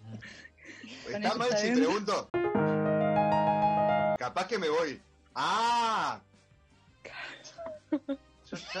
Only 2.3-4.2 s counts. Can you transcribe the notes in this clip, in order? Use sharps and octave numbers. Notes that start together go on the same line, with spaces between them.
F4
G#4
G#2 D#3 A#4
D#5
F5
G#5
A#5
G#5
G#5
D#5
F5
D#5